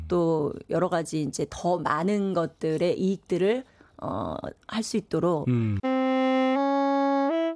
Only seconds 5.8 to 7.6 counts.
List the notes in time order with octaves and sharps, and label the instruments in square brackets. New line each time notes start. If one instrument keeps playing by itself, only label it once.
[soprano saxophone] C4
C#4
E4